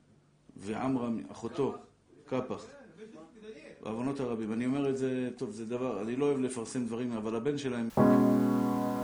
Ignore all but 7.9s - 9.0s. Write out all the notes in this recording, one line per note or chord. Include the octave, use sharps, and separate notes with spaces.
B2 G#3 C#4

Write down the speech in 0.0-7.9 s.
ועמרם, אחותו, קפח. בעוונות הרבים. אני אומר את זה, טוב, זה דבר, אני לא אוהב לפרסם דברים, אבל הבן שלהם,